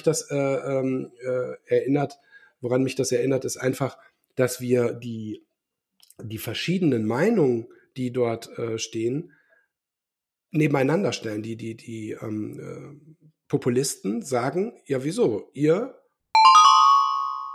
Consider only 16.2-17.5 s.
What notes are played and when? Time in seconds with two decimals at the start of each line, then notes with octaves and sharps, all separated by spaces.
16.35 A5
16.45 C6
16.55 D#6
16.65 C#6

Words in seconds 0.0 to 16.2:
das äh, ähm, äh, erinnert, woran mich das erinnert, ist einfach, dass wir die, die verschiedenen Meinungen, die dort äh, stehen, nebeneinander stellen. Die, die, die ähm, äh, Populisten sagen, ja, wieso? Ihr